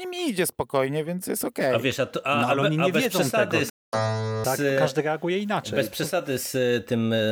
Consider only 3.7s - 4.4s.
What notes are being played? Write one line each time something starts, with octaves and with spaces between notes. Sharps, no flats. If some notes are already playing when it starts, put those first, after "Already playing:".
A2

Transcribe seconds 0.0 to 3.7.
nimi idzie spokojnie, więc jest okej. A wiesz, a, to, a, No, ale a, oni a nie bez wiedzą przesady tego,